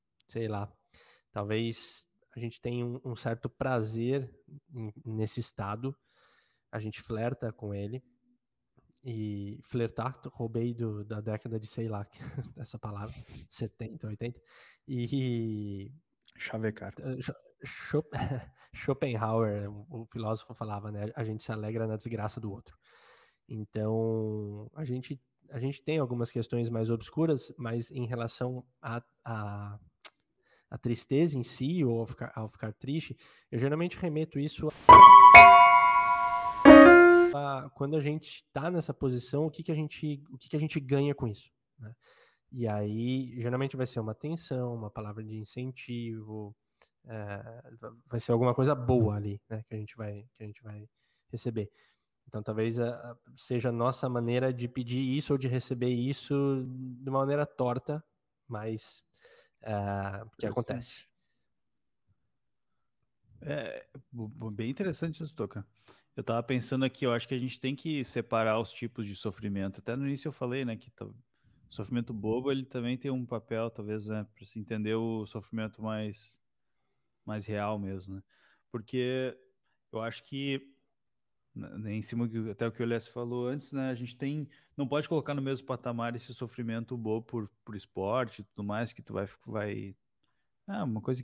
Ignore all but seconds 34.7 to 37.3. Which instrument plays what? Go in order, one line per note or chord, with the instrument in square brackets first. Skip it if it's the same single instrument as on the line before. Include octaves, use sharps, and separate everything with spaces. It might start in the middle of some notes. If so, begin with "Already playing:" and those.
[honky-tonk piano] B5 C#6
[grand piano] F5 C#7 D#7
C#4 D#4 D#5
F4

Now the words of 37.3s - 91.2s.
a quando a gente está nessa posição, o que, que, a, gente, o que, que a gente ganha com isso. Né? E aí, geralmente vai ser uma atenção, uma palavra de incentivo, é, vai ser alguma coisa boa ali, né, que a gente vai, que a gente vai receber. Então, talvez a, a, seja a nossa maneira de pedir isso ou de receber isso de uma maneira torta, mas uh, que acontece. É bem interessante isso, Toca. Eu tava pensando aqui, eu acho que a gente tem que separar os tipos de sofrimento. Até no início eu falei, né, que o sofrimento bobo ele também tem um papel, talvez, né, para se entender o sofrimento mais mais real mesmo, né? Porque eu acho que em cima do, até o que o Elias falou antes, né? A gente tem, não pode colocar no mesmo patamar esse sofrimento bobo por, por esporte e tudo mais, que tu vai, vai, é uma coisa